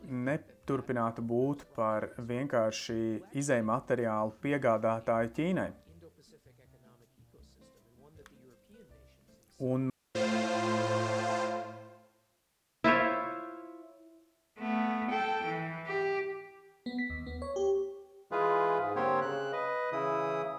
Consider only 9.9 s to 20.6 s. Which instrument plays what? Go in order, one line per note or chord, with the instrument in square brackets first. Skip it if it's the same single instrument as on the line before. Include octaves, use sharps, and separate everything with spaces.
[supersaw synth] A2 F4 C5
[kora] E4 F4 C5 C#5
[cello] A3 B3
A4 G5
E3
G4
[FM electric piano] B3
B6
D#2
B3
C#5
G4
[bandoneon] E3 G#3 F4 G#4 B4
G#2
D3 A#3 C4 G4 C5 C#5
C#3 F#6
B4 D#5
C#3 E3 E4 D#6